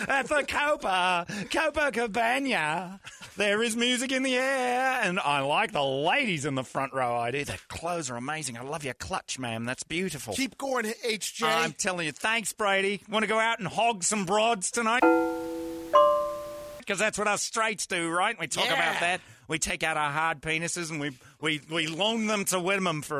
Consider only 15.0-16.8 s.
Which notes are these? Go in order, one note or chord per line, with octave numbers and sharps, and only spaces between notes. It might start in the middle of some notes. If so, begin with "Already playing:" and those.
E4 B4 F#5 A5
D5 C6 D6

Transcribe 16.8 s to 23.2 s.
Because that's what us straights do, right? We talk Yeah. about that. We take out our hard penises and we, we, we loan them to women for